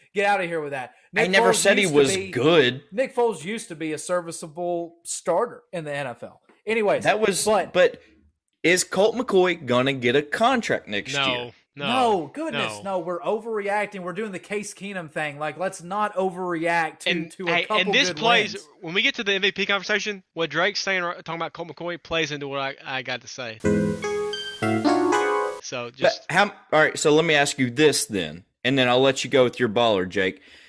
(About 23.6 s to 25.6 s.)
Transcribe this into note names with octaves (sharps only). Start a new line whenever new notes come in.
E2 G#2 B4 C5
G#4 C#6
G6
A2 F#4 E5 F5
D4 D#4 F4 F#4 C#5
G#4 B4 C5 D5 F#5 C#6